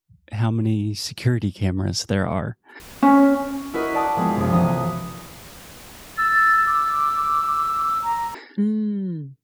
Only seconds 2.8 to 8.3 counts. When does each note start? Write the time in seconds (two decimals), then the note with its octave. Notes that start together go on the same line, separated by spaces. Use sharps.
3.02 C#4
3.74 E4 F#4 A#4 B4 D#5
3.94 D5 F#5 A5 D#6
4.16 F3 G#3 B3 C4
4.36 B1 F#2 C3
4.52 E3 F3 B3 D#6
6.18 E6 A6
6.67 D6 E6
8.03 A#5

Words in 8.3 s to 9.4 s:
Mm.